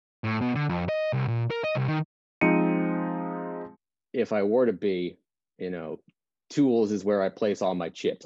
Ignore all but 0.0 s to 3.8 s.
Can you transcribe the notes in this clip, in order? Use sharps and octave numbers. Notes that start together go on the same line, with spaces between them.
A2
B2
D3
F2
D#5
C2
A#2
A#4
D#5
C2
D#3
F3 G#3 C4 D#4 C#7 D#7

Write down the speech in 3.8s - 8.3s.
if I were to be, you know, tools is where I place all my chips.